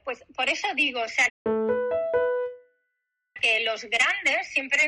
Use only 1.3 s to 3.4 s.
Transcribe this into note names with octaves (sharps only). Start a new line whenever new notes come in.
A3
B4
E5
B4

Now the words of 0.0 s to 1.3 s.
pues por eso digo, o sea,